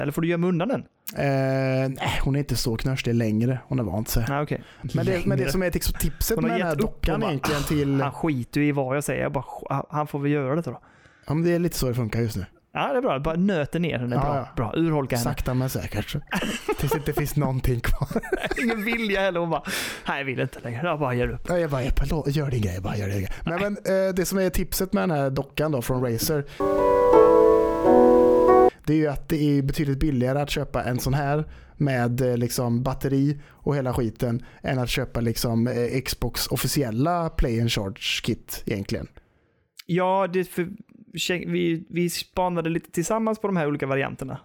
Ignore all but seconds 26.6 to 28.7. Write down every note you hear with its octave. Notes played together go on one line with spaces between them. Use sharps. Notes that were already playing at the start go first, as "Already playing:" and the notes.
Already playing: G3 D4 C#5
B4
A3 E4 A4
F#3 B3 E4
F#4